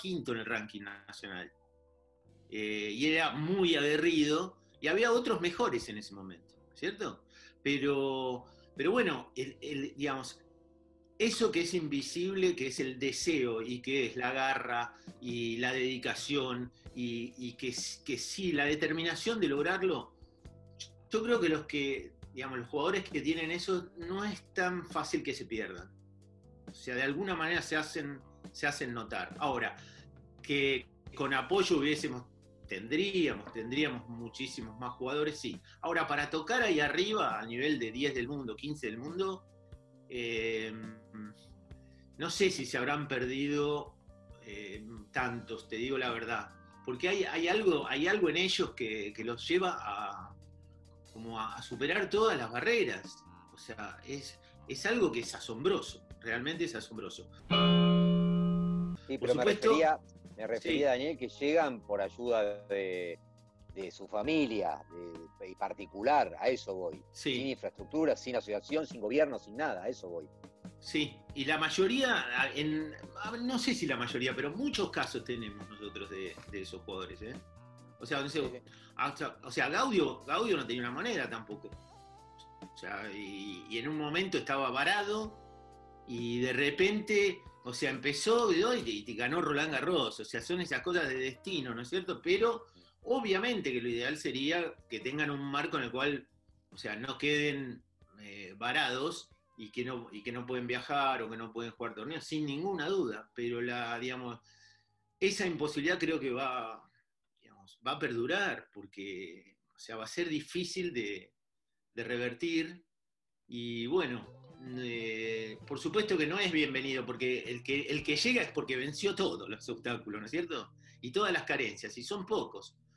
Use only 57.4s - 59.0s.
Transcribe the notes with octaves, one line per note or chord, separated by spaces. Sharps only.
F3 G#4 D5